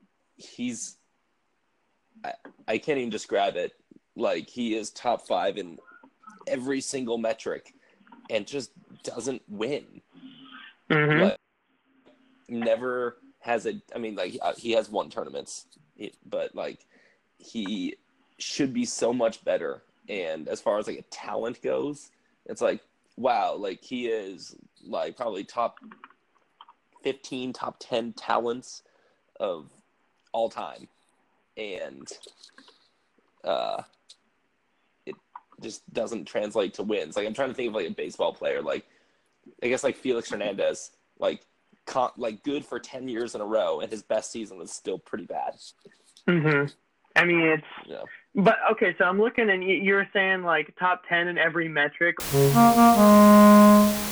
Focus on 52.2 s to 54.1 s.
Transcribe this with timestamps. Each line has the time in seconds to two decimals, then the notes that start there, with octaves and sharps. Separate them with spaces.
52.31 C#3
52.53 A#3
52.75 A#3
52.96 G#3